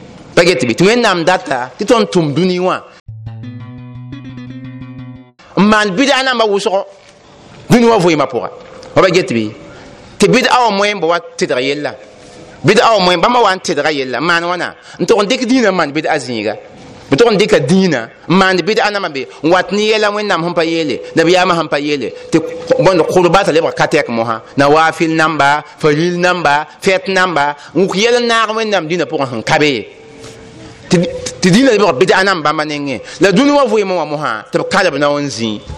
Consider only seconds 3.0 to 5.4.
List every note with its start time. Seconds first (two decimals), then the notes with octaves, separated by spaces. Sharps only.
3.08 A2
3.26 A2
3.43 B2 B3
3.60 B2
3.78 B2
3.95 B2
4.12 B2 C#4
4.24 B2 C4
4.37 B3
4.47 B2 C4
4.64 B2
4.81 B2
4.98 B2
5.15 B2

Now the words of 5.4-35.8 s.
n maan bɩd ma wʋsgo dũni wã vɩɩmã pʋga wa ba get bɩ tɩ bɩd a wã moẽmba wa tɩdg yella. Bid'a o moyen ba bãmba wa n tɩdga yella. Maan wãna n on dik dɩk dĩinã n maan nto zĩiga b dina. N dɩka dĩinã n maand wat ni be n wat ne yɛla wẽnnaam sẽn pa yeele nabiyaamã sẽn pa yeele tɩ bõnd katek lebg ka tɛk mosã nawafil namba faril namba fɛt namba. N wuk yɛl n naag wẽnnaam dĩinã pʋgẽ sẽn ka be tɩ dĩinã lebg bid'a nam bãmba nengẽ la dũni wã vɩɩmã wã mosã tɩ b kalb na n zĩ